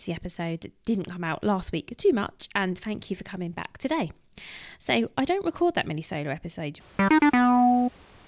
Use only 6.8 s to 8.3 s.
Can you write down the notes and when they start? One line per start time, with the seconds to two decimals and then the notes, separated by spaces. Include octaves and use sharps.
6.99 G3
7.11 D#4
7.22 D4
7.33 B3